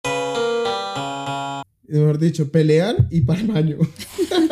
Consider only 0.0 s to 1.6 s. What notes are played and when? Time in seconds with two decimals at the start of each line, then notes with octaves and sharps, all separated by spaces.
0.05 C#3 B4
0.35 A#3
0.65 G3
0.96 C#3
1.27 C#3